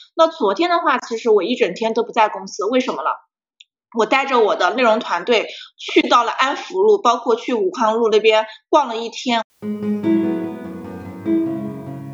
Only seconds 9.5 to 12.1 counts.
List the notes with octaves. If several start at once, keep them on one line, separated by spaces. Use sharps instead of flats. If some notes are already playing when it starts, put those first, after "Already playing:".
G#3
G#3
F#3 E4
B3
B3
F#2
F#2
F#2
G#3 E4
C#3
F#2
C#3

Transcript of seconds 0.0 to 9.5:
那昨天的话，其实我一整天都不在公司，为什么了？我带着我的内容团队去到了安福路，包括去武康路那边逛了一天。